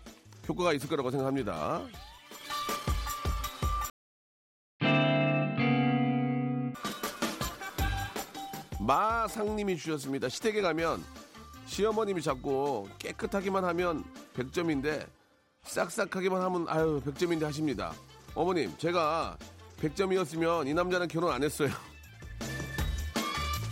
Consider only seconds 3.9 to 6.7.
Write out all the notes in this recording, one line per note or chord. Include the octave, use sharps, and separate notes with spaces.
D3 G3 A#3 C4 E4
C#3 A#3 B3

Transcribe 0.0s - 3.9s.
효과가 있을 거라고 생각합니다.